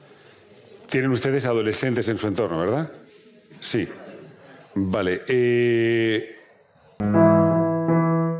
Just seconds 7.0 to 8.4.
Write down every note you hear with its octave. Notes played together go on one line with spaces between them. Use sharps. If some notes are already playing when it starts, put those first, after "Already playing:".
Already playing: G#2
E3 E4
E3
E3